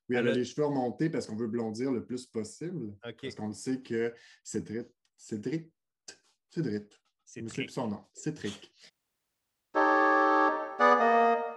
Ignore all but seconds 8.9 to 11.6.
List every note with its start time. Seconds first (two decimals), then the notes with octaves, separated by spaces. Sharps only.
9.75 D#4 G4 A4 C#5
10.80 B3 G#4 D5 F#5
10.99 A#3 D#5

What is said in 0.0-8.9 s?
Oui, elle, Elle a a- les cheveux remontés parce qu'on veut blondir le plus possible. Parce qu'on le sait que Cédric, Cédric, Cédric, c'est plus son nom, Cédric,